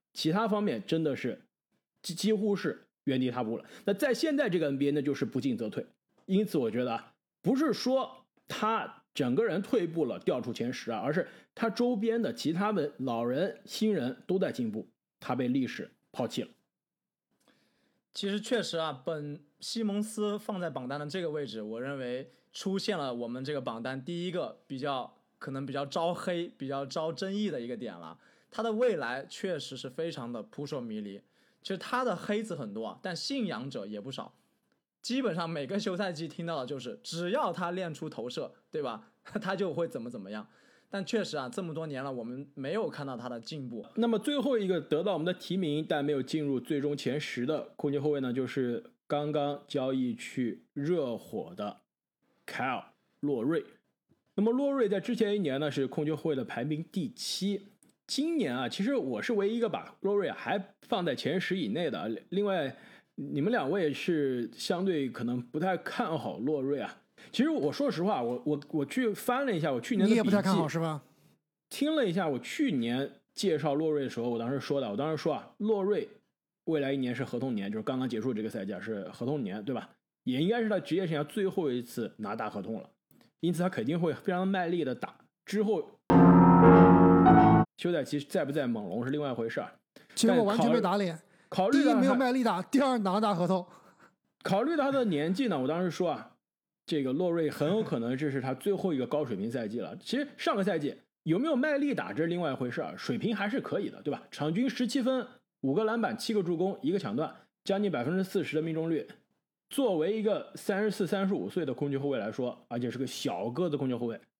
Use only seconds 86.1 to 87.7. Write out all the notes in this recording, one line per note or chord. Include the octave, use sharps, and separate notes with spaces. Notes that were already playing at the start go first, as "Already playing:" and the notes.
Already playing: F#1 F#2 F3 C4
F#2 F3 A#3 C#4
A1 A2 A3 F#5